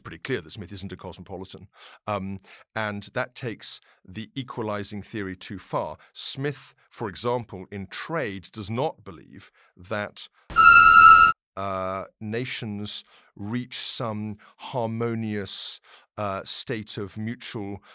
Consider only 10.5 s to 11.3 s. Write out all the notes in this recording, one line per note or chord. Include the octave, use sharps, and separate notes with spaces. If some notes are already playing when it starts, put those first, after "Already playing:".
E6 F6